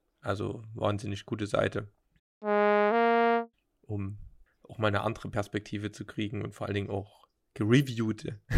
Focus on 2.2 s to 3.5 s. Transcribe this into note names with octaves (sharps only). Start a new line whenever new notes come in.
G#3
A#3